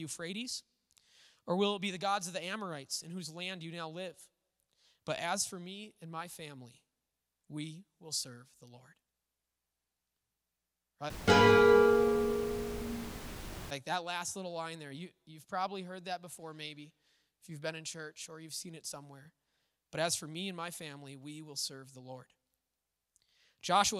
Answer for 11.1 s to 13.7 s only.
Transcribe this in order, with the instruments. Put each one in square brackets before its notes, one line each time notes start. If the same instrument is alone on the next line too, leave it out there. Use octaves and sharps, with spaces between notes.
[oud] A#3 G#4 B4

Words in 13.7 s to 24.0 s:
like that last little line there, you, you've probably heard that before, maybe if you've been in church or you've seen it somewhere. But as for me and my family, we will serve the Lord. Joshua